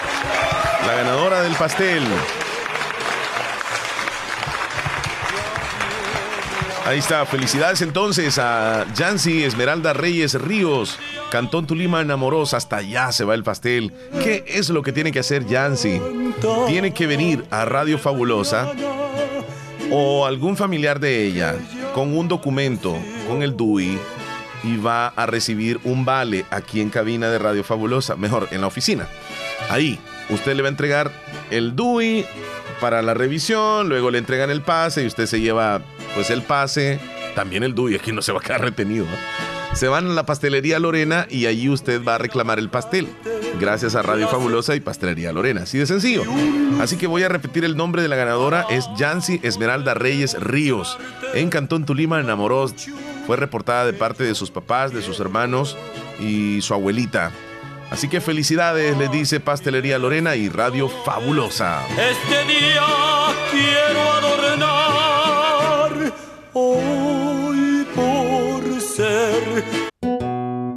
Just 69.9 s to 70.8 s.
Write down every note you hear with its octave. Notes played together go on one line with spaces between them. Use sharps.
B3
B2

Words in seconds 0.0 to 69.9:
La ganadora del pastel. Ahí está, felicidades entonces a Yancy Esmeralda Reyes Ríos, Cantón Tulima Enamoros, hasta allá se va el pastel. ¿Qué es lo que tiene que hacer Yancy? Tiene que venir a Radio Fabulosa o algún familiar de ella con un documento, con el DUI, y va a recibir un vale aquí en cabina de Radio Fabulosa, mejor, en la oficina. Ahí, usted le va a entregar el DUI para la revisión, luego le entregan el pase y usted se lleva pues el pase, también el DUI, aquí no se va a quedar retenido. Se van a la pastelería Lorena y allí usted va a reclamar el pastel. Gracias a Radio Fabulosa y Pastelería Lorena. Así de sencillo. Así que voy a repetir el nombre de la ganadora. Es Yancy Esmeralda Reyes Ríos. En Cantón Tulima, en Amorós. Fue reportada de parte de sus papás, de sus hermanos y su abuelita. Así que felicidades, les dice Pastelería Lorena y Radio Fabulosa. Este día quiero adornar hoy por ser